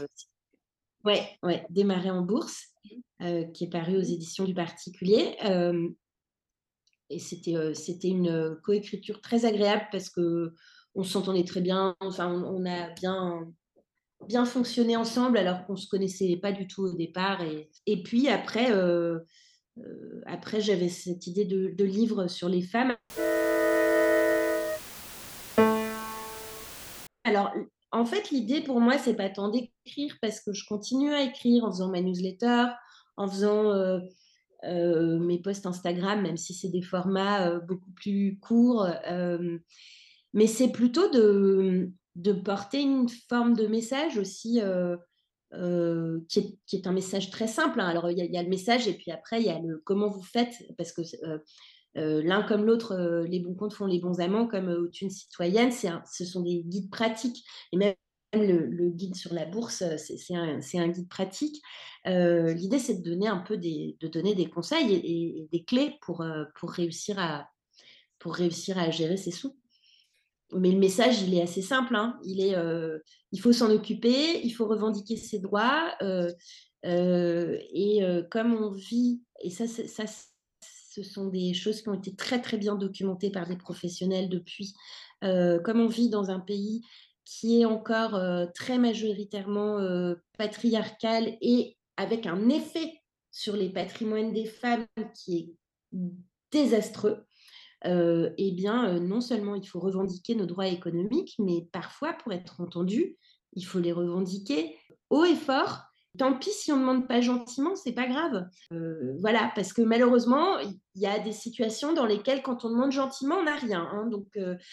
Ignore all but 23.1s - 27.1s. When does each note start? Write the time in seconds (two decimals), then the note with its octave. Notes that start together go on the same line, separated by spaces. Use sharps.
23.17 E4 A4 B4 D#5
25.58 A3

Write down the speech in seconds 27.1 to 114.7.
Alors en fait, l'idée pour moi, c'est pas tant d'écrire parce que je continue à écrire en faisant ma newsletter, en faisant euh, euh, mes posts Instagram, même si c'est des formats euh, beaucoup plus courts. mais c'est plutôt de, porter une forme de message aussi qui est, un message très simple. Hein. Alors, il y, a le message et puis après, il y a le comment vous faites, parce que l'un comme l'autre, les bons comptes font les bons amants, comme euh, une citoyenne, ce sont des guides pratiques. Et même le, guide sur la bourse, c'est un, guide pratique. L'idée, c'est de donner un peu des, de donner des conseils et, des clés pour, pour, réussir à, pour réussir à gérer ses sous. Mais le message, il est assez simple. Hein. Il, est, il faut s'en occuper, il faut revendiquer ses droits. et comme on vit, et ça, ça ce sont des choses qui ont été très très bien documentées par des professionnels depuis. comme on vit dans un pays qui est encore euh, très majoritairement euh, patriarcal et avec un effet sur les patrimoines des femmes qui est désastreux, euh, eh bien, non seulement il faut revendiquer nos droits économiques, mais parfois, pour être entendu, il faut les revendiquer haut et fort Tant pis si on ne demande pas gentiment, c'est pas grave. Euh, voilà, parce que malheureusement, il y a des situations dans lesquelles, quand on demande gentiment, on n'a rien. Hein. Donc, euh,